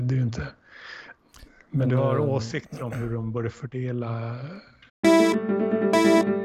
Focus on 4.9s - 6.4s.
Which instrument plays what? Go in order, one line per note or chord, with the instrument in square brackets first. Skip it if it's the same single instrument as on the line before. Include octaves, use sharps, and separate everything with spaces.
[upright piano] G3 [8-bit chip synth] E4
[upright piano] A3
A3
G3
A3
A3
G3
[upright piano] A3 [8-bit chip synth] E4
[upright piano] G3
A3
G3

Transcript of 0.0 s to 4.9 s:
Det är inte... Men du har Mm. åsikter om hur de borde fördela